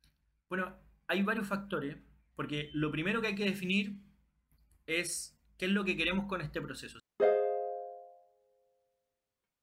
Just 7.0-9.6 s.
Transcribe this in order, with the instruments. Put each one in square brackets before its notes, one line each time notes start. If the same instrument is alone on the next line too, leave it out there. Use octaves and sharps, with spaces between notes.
[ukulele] G#4 C5 D#5 F5